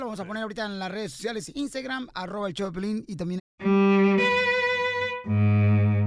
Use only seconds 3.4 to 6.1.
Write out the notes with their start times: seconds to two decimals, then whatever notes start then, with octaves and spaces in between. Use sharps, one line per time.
3.62 G3
4.21 B4
5.27 G#2